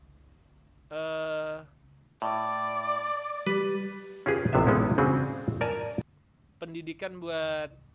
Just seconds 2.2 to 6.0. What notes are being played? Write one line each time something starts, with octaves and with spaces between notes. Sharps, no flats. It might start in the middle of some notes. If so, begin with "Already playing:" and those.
A2 D5
G3 B4
C#4 F4 G4 G#4 B4
A1 C3 B3 F4 E5
F#3 G#3 B3 C#4 D#4 E4
C#3 C4 D4 F#4 G#4
A#4 D5 G#5 A5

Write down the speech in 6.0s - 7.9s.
pendidikan buat